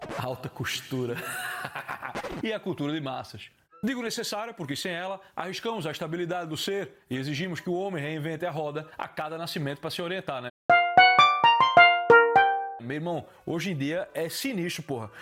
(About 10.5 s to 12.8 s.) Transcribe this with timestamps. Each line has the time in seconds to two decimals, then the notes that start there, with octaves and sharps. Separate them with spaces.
10.70 F5
10.97 F#5
11.19 D6
11.44 A#5
11.61 C6
11.77 F5
12.10 A#4
12.36 G5